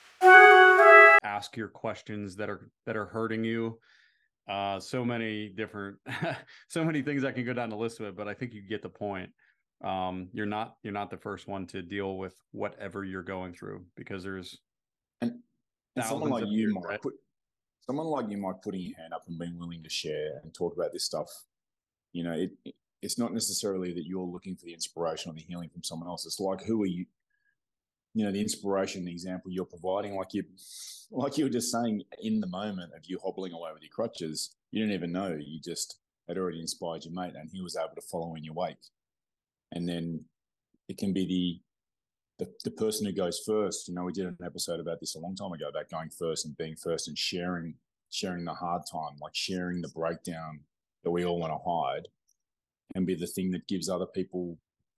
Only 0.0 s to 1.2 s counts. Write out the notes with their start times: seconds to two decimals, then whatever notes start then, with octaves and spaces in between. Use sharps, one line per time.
0.22 F#4 F#5
0.34 G#4
0.47 G#4
0.51 F#4
0.79 G#4 E5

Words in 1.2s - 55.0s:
Ask your questions that are that are hurting you. Uh so many different so many things i can go down the list of it but i think you get the point. Um you're not you're not the first one to deal with whatever you're going through because there's and, and someone like you might put someone like you might putting your hand up and being willing to share and talk about this stuff you know it, it it's not necessarily that you're looking for the inspiration or the healing from someone else. It's like who are you? You know, the inspiration, the example you're providing, like you, like you were just saying in the moment of you hobbling away with your crutches, you didn't even know. You just had already inspired your mate, and he was able to follow in your wake. And then it can be the the, the person who goes first. You know, we did an episode about this a long time ago about going first and being first and sharing sharing the hard time, like sharing the breakdown that we all want to hide and be the thing that gives other people